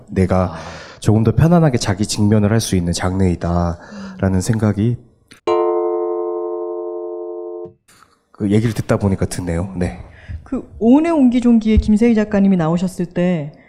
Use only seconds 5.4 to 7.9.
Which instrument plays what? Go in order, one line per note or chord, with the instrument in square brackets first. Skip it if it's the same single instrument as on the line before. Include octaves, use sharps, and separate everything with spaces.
[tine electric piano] F4 A4 D#5 F#5 A#5 C6